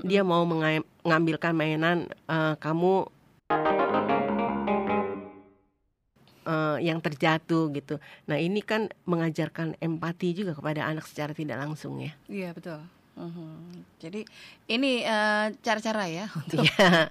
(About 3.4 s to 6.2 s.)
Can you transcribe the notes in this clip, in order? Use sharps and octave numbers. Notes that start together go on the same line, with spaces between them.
D#3 F4 G#4
D#4 G4
G3
C#4 F4
G#2 C4 D#4
C#3 A#3 C#4
C#2
A#3
C#2
G3 G#3
G2 G#3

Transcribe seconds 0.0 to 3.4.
Dia mau menga- mengambilkan mainan eh, kamu